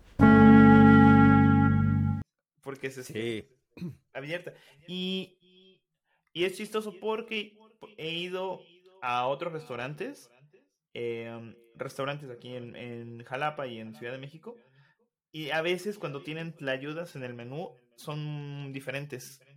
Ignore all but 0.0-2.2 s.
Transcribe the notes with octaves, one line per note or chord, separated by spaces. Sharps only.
G1 A3 C#4